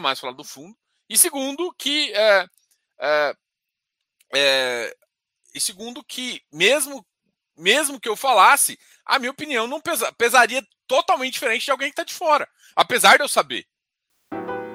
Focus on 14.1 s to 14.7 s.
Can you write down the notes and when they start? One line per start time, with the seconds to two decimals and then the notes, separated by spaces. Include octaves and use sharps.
14.32 A2 F#3 B3 E4 G4
14.48 G4 B4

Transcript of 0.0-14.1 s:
mais falar do fundo. E segundo, que. É, é, é, e segundo, que mesmo, mesmo que eu falasse, a minha opinião não pesa, pesaria totalmente diferente de alguém que está de fora. Apesar de eu saber.